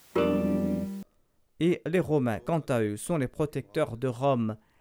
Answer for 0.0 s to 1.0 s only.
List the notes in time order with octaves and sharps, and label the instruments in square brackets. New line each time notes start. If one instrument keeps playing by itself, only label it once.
[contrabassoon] E1 [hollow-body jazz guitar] F2 D4 [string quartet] G3 [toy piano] F4 G4 A#4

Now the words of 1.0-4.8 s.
Et les Romains, quant à eux, sont les protecteurs de Rome